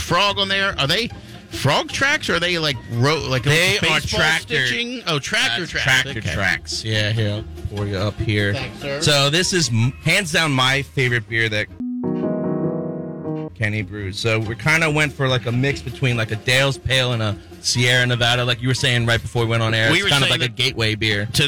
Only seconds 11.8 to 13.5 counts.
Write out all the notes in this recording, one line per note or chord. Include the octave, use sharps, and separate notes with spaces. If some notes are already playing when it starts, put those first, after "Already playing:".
Already playing: B3
D#3 F#3
E3 G#3
D#3 F#3
E3
D#3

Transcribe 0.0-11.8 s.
frog on there. Are they frog tracks or are they like ro- like They are tractor- stitching? Oh, tractor tracks. Tractor Okay. tracks. Yeah, here. I'll pour you up here. Thanks, sir. So this is hands down my favorite beer that